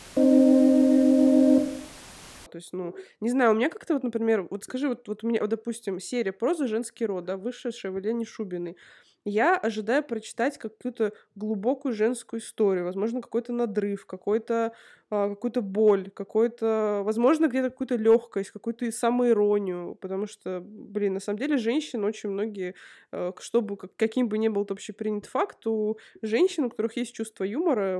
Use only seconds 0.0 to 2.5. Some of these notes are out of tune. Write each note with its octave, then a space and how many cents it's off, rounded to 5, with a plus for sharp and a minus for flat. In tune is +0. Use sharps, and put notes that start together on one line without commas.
C4 +0 D#4 -30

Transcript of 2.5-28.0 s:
То есть, ну, не знаю, у меня как-то вот, например, вот скажи, вот, вот у меня, вот, допустим, серия проза «Женский род», да, вышедшая в Елене Шубиной. Я ожидаю прочитать какую-то глубокую женскую историю, возможно, какой-то надрыв, какой-то, какую-то боль, какой-то, возможно, где-то какую-то легкость, какую-то самоиронию, потому что, блин, на самом деле женщин очень многие, а, чтобы, каким бы ни был общепринят факт, у женщин, у которых есть чувство юмора,